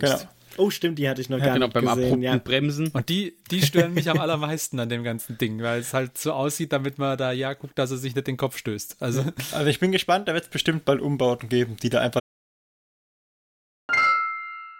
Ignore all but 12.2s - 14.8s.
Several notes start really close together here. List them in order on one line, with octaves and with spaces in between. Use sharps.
F6 C7 E6